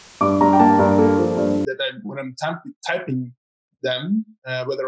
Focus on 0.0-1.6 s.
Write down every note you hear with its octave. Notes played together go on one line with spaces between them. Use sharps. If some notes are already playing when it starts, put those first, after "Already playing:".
G2 D6
G2 A#5
G5
A#3 A5
G2 A#4
A#3 A4
F3
G2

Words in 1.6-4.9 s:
that I'm when I'm typing them, uh, whether